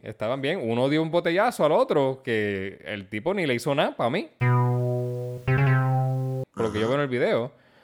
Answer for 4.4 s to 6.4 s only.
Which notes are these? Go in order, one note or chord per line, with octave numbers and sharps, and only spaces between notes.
B2
C3
C#3
C3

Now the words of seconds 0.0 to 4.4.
Estaban bien. Uno dio un botellazo al otro que el tipo ni le hizo nada para mí,